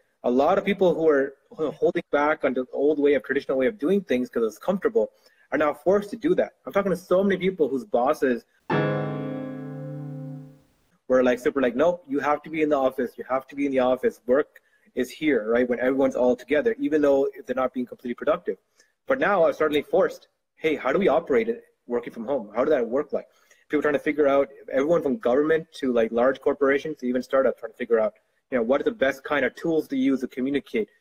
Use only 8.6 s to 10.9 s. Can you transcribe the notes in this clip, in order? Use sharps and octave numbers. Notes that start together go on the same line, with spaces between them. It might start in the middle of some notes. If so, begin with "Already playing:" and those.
G#2 D3 E3 C4 A5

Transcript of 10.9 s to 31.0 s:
were like super like, nope, you have to be in the office, you have to be in the office, work is here, right? When everyone's all together, even though they're not being completely productive. But now I'm suddenly forced, hey, how do we operate it working from home? How does that work like? People trying to figure out, everyone from government to like large corporations to even startups trying to figure out, you know, what are the best kind of tools to use to communicate?